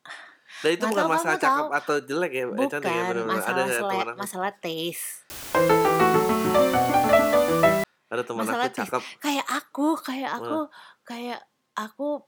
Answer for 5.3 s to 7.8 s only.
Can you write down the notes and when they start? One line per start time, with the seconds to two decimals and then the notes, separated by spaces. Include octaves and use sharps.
5.55 E3 C5
5.69 E4 A4
5.85 E3 G4
5.99 A3 F#4
6.14 F#3 A4
6.29 A3
6.45 F#3
6.54 C4 D5
6.73 B2 F#5
6.89 D4 G5
7.04 A3
7.09 D5
7.13 E5
7.19 D4
7.33 B3 D5
7.48 E3
7.63 G3 E5